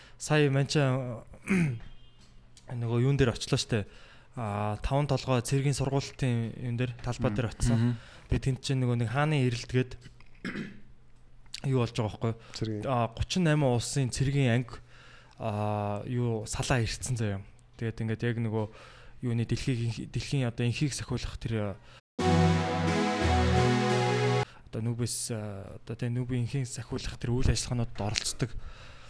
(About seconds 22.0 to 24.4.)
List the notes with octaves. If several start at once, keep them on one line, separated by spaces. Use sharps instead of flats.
F#2 E3 B3 F#4
F#2 E3 B3
G#2 G#3 B3 E4
E2 B2 F#3 B3 F#4
B2 G#3 B3 F#4
B2 F#3 B3 G#4